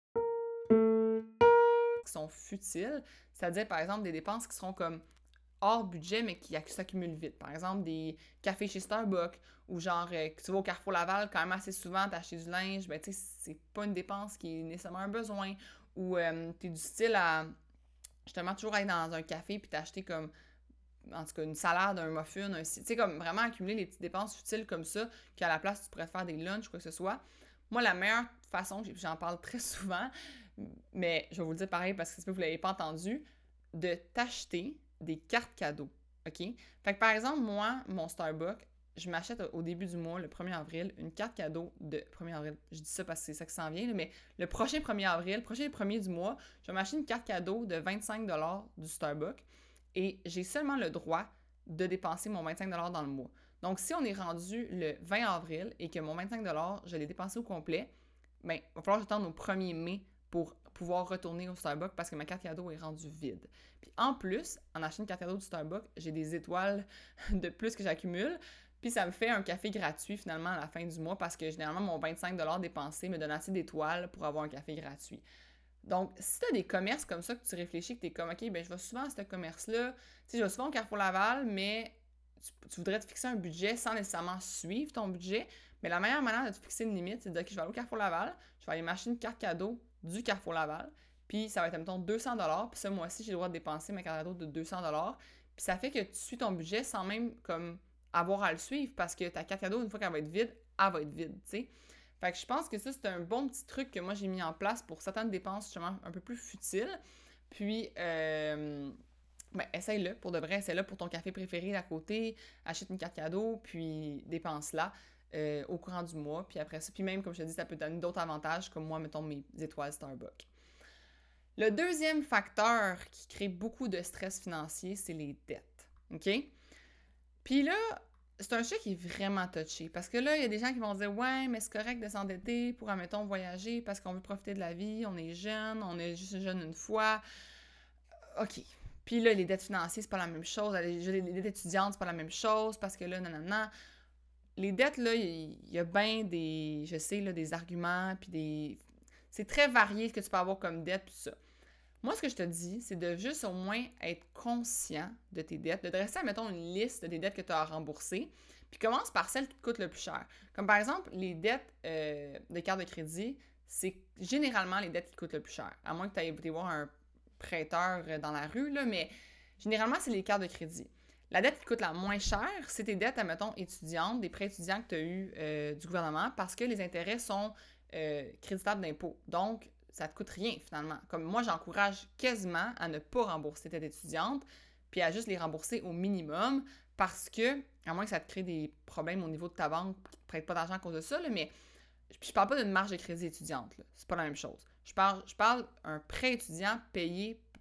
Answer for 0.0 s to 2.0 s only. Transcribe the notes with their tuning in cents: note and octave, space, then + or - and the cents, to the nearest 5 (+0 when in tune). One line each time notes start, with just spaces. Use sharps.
A#4 -10
A3 +20
A#4 +20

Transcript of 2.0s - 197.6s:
qui sont futiles, c'est-à-dire, par exemple, des dépenses qui seront comme hors budget, mais qui s'accumulent vite. Par exemple, des cafés chez Starbucks ou genre euh, que tu vas au Carrefour Laval quand même assez souvent t'acheter du linge, ben tu sais, c'est pas une dépense qui est nécessairement un besoin. Ou euh, tu es du style à justement toujours aller dans un café puis t'acheter comme en tout cas une salade, un muffin, un tu sais comme vraiment accumuler les petites dépenses futiles comme ça qu'à la place tu pourrais faire des lunchs quoi que ce soit. Moi, la meilleure façon, j'en parle très souvent, mais je vais vous le dire pareil parce que si vous ne l'avez pas entendu, de t'acheter des cartes cadeaux. OK? Fait que par exemple, moi, mon Starbucks, je m'achète au début du mois, le 1er avril, une carte cadeau de 1er avril. Je dis ça parce que c'est ça qui s'en vient, mais le prochain 1er avril, le prochain 1er du mois, je vais m'acheter une carte cadeau de 25 du Starbucks et j'ai seulement le droit de dépenser mon 25 dans le mois. Donc, si on est rendu le 20 avril et que mon 25 je l'ai dépensé au complet, bien, il va falloir que j'attende au 1er mai pour pouvoir retourner au Starbucks parce que ma carte cadeau est rendue vide. Puis en plus, en achetant une carte cadeau du Starbucks, j'ai des étoiles de plus que j'accumule. Puis ça me fait un café gratuit finalement à la fin du mois parce que généralement mon 25 dépensé me donne assez d'étoiles pour avoir un café gratuit. Donc, si tu as des commerces comme ça que tu réfléchis, que tu es comme, OK, ben je vais souvent à ce commerce-là, tu sais, je vais souvent au Carrefour Laval, mais tu, voudrais te fixer un budget sans nécessairement suivre ton budget, mais la meilleure manière de te fixer une limite, c'est de dire, OK, je vais aller au Carrefour Laval, je vais aller m'acheter une carte cadeau du Carrefour Laval. Puis ça va être, mettons, 200 Puis ce mois-ci, j'ai le droit de dépenser ma carte de 200 Puis ça fait que tu suis ton budget sans même comme avoir à le suivre parce que ta carte cadeau, une fois qu'elle va être vide, elle va être vide, tu sais. Fait que je pense que ça, c'est un bon petit truc que moi, j'ai mis en place pour certaines dépenses, justement, un peu plus futiles. Puis, euh, ben, essaye-le pour de vrai, essaye-le pour ton café préféré à côté, achète une carte cadeau, puis dépense-la. Euh, au courant du mois. Puis après ça, puis même, comme je te dis, ça peut donner d'autres avantages, comme moi, mettons mes étoiles Starbucks. Le deuxième facteur qui crée beaucoup de stress financier, c'est les dettes. OK? Puis là, c'est un sujet qui est vraiment touché parce que là, il y a des gens qui vont dire Ouais, mais c'est correct de s'endetter pour, admettons, voyager parce qu'on veut profiter de la vie, on est jeune, on est juste jeune une fois. OK. Puis là, les dettes financières, c'est pas la même chose. Les, dettes étudiantes, c'est pas la même chose parce que là, non. Les dettes, il y, a bien des, je sais, là, des arguments, puis des. C'est très varié ce que tu peux avoir comme dette, tout ça. Moi, ce que je te dis, c'est de juste au moins être conscient de tes dettes, de dresser, mettons, une liste des dettes que tu as à rembourser, puis commence par celles qui te coûtent le plus cher. Comme par exemple, les dettes euh, de carte de crédit, c'est généralement les dettes qui coûtent le plus cher. À moins que tu été voir un prêteur dans la rue, là, mais généralement, c'est les cartes de crédit. La dette qui coûte la moins chère, c'est tes dettes, admettons, étudiantes, des prêts étudiants que tu as eu euh, du gouvernement parce que les intérêts sont euh, créditables d'impôt. Donc, ça te coûte rien finalement. Comme moi, j'encourage quasiment à ne pas rembourser tes étudiante, puis à juste les rembourser au minimum parce que, à moins que ça te crée des problèmes au niveau de ta banque, qui ne prête pas d'argent à cause de ça, mais je parle pas d'une marge de crédit étudiante, c'est pas la même chose. Je parle, je parle un prêt étudiant payé